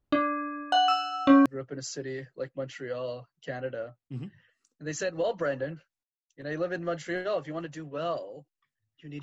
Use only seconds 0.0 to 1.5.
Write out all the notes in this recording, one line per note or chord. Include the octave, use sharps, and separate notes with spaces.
D4
F#5
E6
C#4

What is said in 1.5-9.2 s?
grew up in a city like Montreal, Canada. Mm-hmm. And they said, well, Brenden, you know, you live in Montreal. If you want to do well, you need